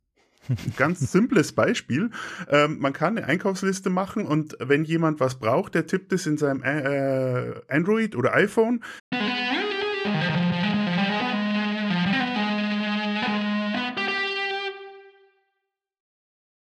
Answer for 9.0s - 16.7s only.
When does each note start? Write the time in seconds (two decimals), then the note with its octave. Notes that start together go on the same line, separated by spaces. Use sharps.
9.13 B3
9.20 G#3
9.27 B3
9.59 G#4
9.71 G4
9.82 G#4
9.94 G4
10.05 G#3
10.14 D#3
10.21 F3
10.29 D#3
10.36 F3
10.52 F3
10.63 G#3
10.74 G#3
10.87 F3
10.98 G3
11.09 G#3
11.21 B3
11.33 G#3
11.90 F3
12.06 G3
12.13 C4
12.20 B3
12.36 G#3
13.22 B3
13.28 G#3
13.74 B3
13.97 G4
14.08 G4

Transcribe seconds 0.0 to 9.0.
Ganz simples Beispiel. Ähm, man kann eine Einkaufsliste machen und wenn jemand was braucht, der tippt es in seinem äh, Android oder iPhone